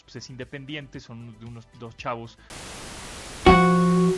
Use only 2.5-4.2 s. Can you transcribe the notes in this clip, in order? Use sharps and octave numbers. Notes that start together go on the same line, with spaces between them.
F3 F#4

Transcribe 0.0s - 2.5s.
pues es independiente, son de unos dos chavos